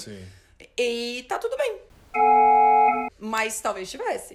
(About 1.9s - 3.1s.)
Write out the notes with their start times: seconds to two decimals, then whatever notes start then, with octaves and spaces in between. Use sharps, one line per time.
2.15 B3 A4 F5 F#5 G#5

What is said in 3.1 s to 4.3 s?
Mas talvez tivesse.